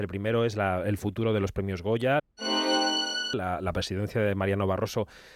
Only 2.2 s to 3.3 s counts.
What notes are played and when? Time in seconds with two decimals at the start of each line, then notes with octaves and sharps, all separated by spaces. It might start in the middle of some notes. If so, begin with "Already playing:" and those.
2.40 A3 C4 D#4 G4 F#6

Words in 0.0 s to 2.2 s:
El primero es el futuro de los premios Goya.